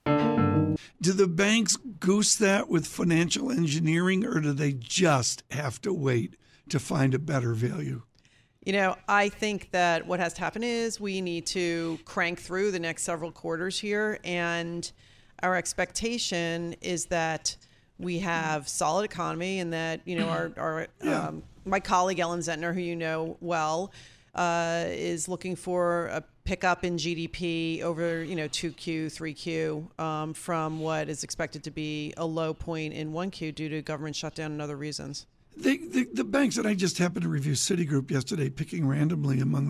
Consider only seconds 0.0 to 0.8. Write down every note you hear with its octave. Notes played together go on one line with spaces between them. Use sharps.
D3 D4
A#3
G2 D3
D#3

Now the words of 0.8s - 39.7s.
do the banks goose that with financial engineering or do they just have to wait to find a better value? You know, I think that what has to happen is we need to crank through the next several quarters here. And our expectation is that we have solid economy and that, you know, our, our Yeah. um, my colleague Ellen Zentner, who you know well, uh, is looking for a pickup in GDP over, you know, 2Q, 3Q um, from what is expected to be a low point in 1Q due to government shutdown and other reasons. The, the, the banks that I just happened to review Citigroup yesterday, picking randomly among